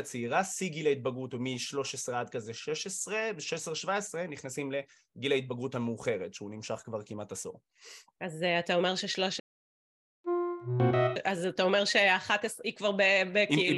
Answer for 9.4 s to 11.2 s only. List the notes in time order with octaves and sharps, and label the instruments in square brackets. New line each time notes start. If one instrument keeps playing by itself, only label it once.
[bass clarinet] F4
B2
[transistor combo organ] A#2 C4 F#4
F#4 D#5 E5